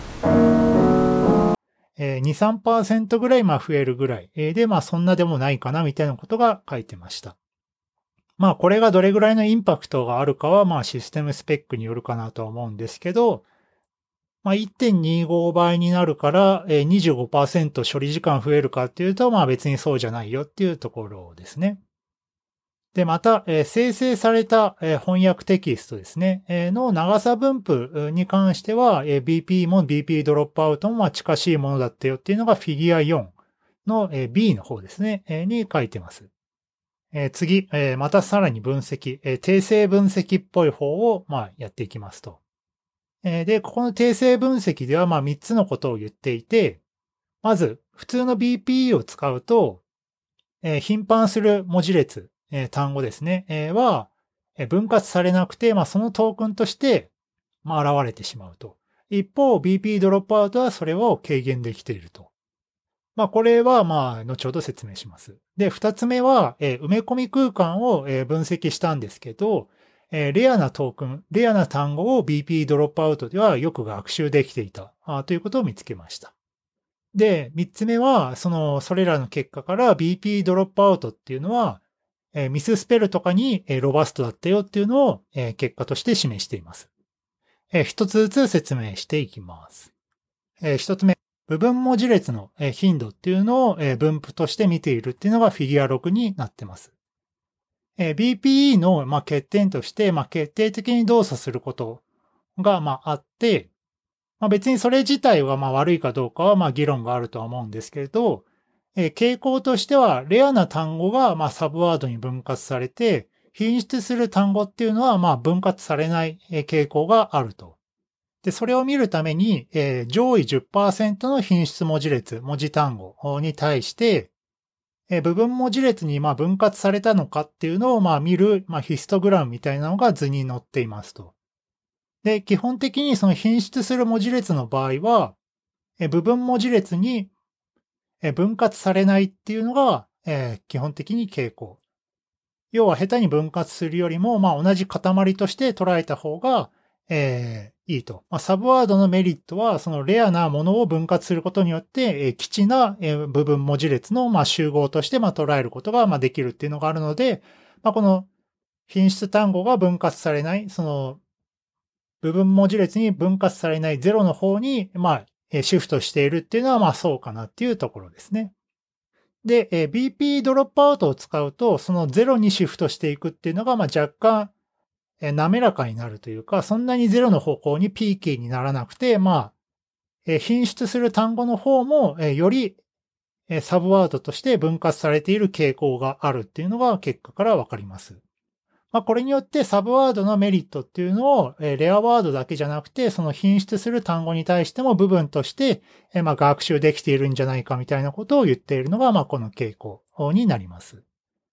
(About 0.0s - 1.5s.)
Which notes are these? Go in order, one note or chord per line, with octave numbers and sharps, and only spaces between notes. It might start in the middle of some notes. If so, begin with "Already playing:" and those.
F#2 D#3 A#3
D3 F#3 B3
D2 D3 F3 G#3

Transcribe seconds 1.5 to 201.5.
えー、2、3%ぐらいまあ増えるぐらいえ。で、まあそんなでもないかなみたいなことが書いてました。まあこれがどれぐらいのインパクトがあるかはまあシステムスペックによるかなとは思うんですけど、まあ、1.25倍になるから、えー、25%処理時間増えるかっていうと、まあ別にそうじゃないよっていうところですね。で、また、生成された、翻訳テキストですね、の長さ分布に関しては、BP も BP ドロップアウトも近しいものだったよっていうのがフィギュア4 の、B の方ですね、に書いてます。次、またさらに分析、えー、定性分析っぽい方を、やっていきますと。で、ここの定性分析では、まあ、3つのことを言っていて、まず、普通の BPE を使うと、えー、頻繁する文字列、えー、単語ですね、えー、は、分割されなくて、まあ、そのトークンとして、まあ、現れてしまうと。一方、BP ドロップアウトはそれを軽減できていると。まあ、これは、まあ、後ほど説明します。で、二つ目は、えー、埋め込み空間を、えー、分析したんですけど、えー、レアなトークン、レアな単語を BP ドロップアウトではよく学習できていた ということを見つけました。で、三つ目は、その、それらの結果から BP ドロップアウトっていうのは、えー、ミススペルとかに、えー、ロバストだったよっていうのを、えー、結果として示しています。え、一つずつ説明していきます。え、一つ目、部分文字列の頻度っていうのを分布として見ているっていうのがフィギュア6になってます。え BPE のま欠点として、ま決定的に動作すること がまあって、ま別にそれ自体はま悪いかどうかはま議論があるとは思うんですけれど、え傾向としてはレアな単語がまサブワードに分割されて、品質する単語っていうのはま分割されない傾向があると。で、それを見るために、え、上位10%の品質文字列、文字単語に対して、え、部分文字列にま分割されたのかっていうのをまあ見る、ま、ヒストグラムみたいなのが図に載っていますと。で、基本的にその品質する文字列の場合は、え、部分文字列に分割されないっていうのが、え、基本的に傾向。要は下手に分割するよりも、まあ同じ塊として捉えた方が、えー、いいと。まあ、サブワードのメリットは、そのレアなものを分割することによって、えー、基地な、えー、部分文字列の、まあ、集合として、まあ、捉えることが、まあ、できるっていうのがあるので、まあ、この品質単語が分割されない、その、部分文字列に分割されないゼロの方に、まあ、シフトしているっていうのは、まあ、そうかなっていうところですね。で、BP ドロップアウトを使うと、そのゼロにシフトしていくっていうのが、まあ、若干、滑らかになるというか、そんなにゼロの方向に P キーにならなくて、ま あ、品質する単語の方も、よりサブワードとして分割されている傾向があるっていうのが結果からわかります。まあ、これによってサブワードのメリットっていうのを、レアワードだけじゃなくて、その品質する単語に対しても部分として、まあ、学習できているんじゃないかみたいなことを言っているのが、まあ、この傾向になります。